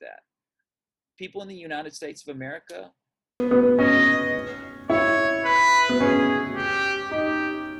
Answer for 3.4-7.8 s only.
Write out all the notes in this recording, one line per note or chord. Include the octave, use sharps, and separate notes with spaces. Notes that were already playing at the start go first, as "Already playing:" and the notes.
Already playing: B3
B3
C#4 D#5
E4 C#5
B4
B3
C#4 G#4
G4
D#4 G4